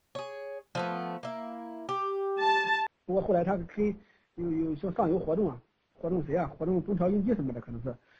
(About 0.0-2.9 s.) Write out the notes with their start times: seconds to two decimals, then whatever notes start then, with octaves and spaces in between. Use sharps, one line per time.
0.15 G#4 C#5
0.75 F3 A3 B3
1.23 A#3 E4
1.89 G4
2.41 A5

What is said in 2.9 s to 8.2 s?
不过后来他可以有有说上游活动啊，活动谁啊？活动中条英机什么的，可能是